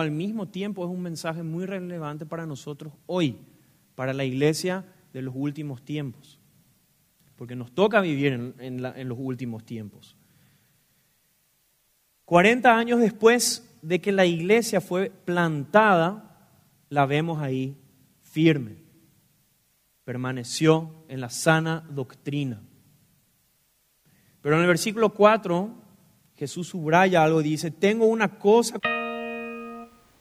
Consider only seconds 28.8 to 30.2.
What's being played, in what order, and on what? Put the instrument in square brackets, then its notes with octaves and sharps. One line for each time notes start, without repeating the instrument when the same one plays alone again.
[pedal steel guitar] A#3 D#5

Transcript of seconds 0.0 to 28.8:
al mismo tiempo es un mensaje muy relevante para nosotros hoy, para la iglesia de los últimos tiempos, porque nos toca vivir en, los últimos tiempos. 40 años después de que la iglesia fue plantada, la vemos ahí firme permaneció en la sana doctrina. Pero en el versículo 4, Jesús subraya algo y dice, tengo una cosa